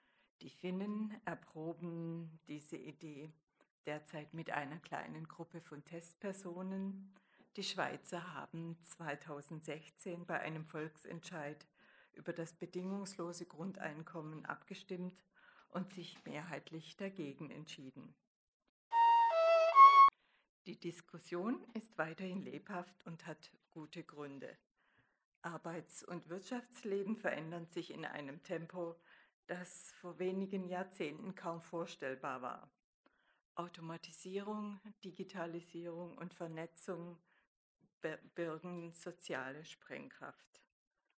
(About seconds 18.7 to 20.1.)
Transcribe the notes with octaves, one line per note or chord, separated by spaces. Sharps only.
A#5
E5
C#6